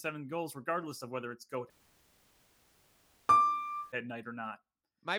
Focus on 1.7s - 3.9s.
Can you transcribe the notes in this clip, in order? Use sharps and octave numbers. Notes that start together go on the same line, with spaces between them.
D6